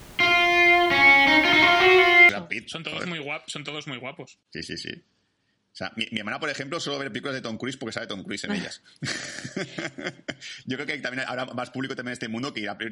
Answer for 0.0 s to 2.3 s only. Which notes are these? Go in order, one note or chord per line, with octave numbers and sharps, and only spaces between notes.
F4
C#4
D#4
F4
D#4
F4
F#4
F4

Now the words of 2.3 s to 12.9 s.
Brad Pitt. Son todos joder. muy guapos, son todos muy guapos. Sí, sí, sí. O sea, mi, mi hermana, por ejemplo, solo ve películas de Tom Cruise porque sabe Tom Cruise en ellas. Yo creo que también habrá más público también en este mundo que irá a ver